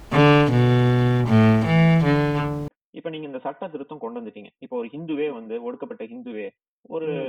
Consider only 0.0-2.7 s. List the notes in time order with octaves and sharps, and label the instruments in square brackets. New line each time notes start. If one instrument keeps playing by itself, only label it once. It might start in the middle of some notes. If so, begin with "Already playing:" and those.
[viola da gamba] D3
B2
A2
E3
D3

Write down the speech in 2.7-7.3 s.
இப்ப நீங்க இந்த சட்ட திருத்தம் கொண்டு வந்துட்டீங்க இப்போ ஒரு ஹிந்துவே வந்து ஒடுக்கப்பட்ட ஹிந்துவே ஒரு.